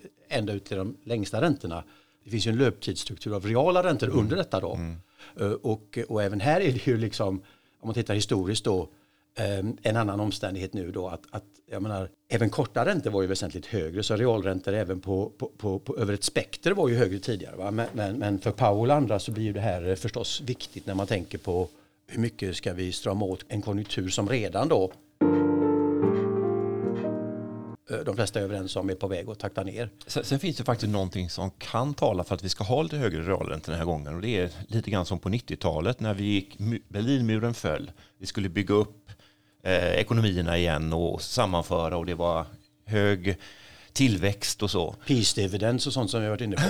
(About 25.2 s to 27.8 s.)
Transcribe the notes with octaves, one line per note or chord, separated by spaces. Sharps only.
G2 D3 F3 A#4
A4
A2 G3 G4
G4
F4
A#2 G3 F4
D#4